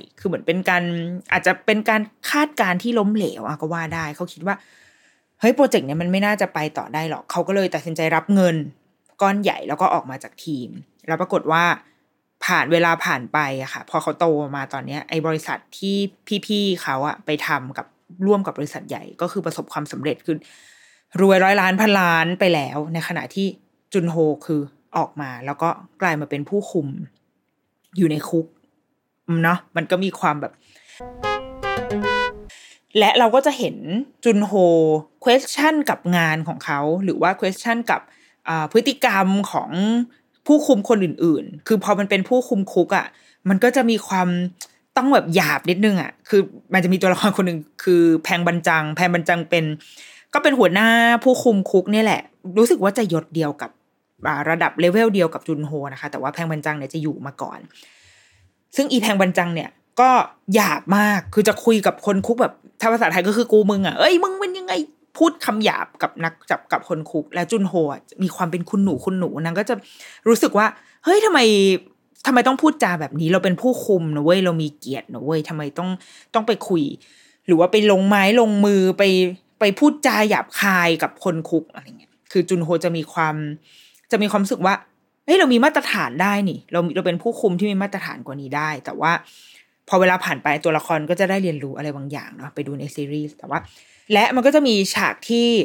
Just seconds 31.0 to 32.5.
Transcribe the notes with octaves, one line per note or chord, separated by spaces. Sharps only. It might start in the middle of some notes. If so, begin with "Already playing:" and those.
Already playing: B3
C4 G#4
C4 G4
B3
G#3
G#3 B4